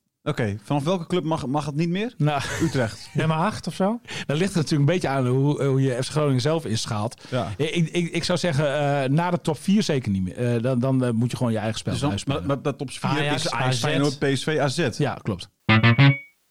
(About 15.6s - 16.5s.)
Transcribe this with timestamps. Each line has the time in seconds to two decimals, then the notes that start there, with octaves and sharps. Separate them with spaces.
15.69 A2
15.83 A#2
15.99 C#3